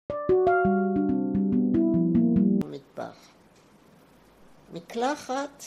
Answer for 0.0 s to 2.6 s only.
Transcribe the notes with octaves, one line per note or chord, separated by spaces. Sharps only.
D5
F#4
F5
G3
D4
C4
G3
B3
E4
F3
A#3
G3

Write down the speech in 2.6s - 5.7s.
מטבח. מקלחת